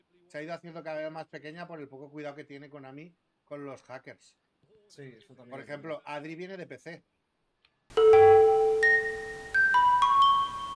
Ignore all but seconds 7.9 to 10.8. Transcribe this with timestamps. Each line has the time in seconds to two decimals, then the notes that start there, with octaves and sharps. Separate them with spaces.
7.97 A4
8.13 G5
8.83 A#6
9.54 G6
9.74 B5
10.02 C#6
10.22 G7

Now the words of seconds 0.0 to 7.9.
se ha ido haciendo cada vez más pequeña por el poco cuidado que tiene Konami con los hackers. Sí, eso también. Por ejemplo, Adri viene de PC.